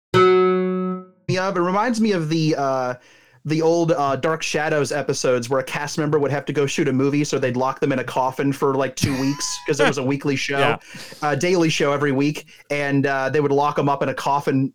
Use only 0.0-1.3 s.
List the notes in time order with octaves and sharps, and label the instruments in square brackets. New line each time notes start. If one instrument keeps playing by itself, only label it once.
[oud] F#3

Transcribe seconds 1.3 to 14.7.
me of. It reminds me of the uh, the old uh, Dark Shadows episodes where a cast member would have to go shoot a movie, so they'd lock them in a coffin for like two weeks because it was a weekly show, Yeah. uh, daily show every week, and uh, they would lock them up in a coffin